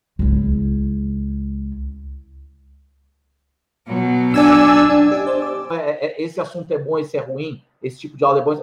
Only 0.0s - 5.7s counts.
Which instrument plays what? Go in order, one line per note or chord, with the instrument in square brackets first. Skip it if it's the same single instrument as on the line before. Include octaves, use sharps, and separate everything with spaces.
[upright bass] C#2 E4
[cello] B2 F#3
[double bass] D4 [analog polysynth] D5 G#5 E6
[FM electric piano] D4 G5
G4 D#5
C5 D5
D6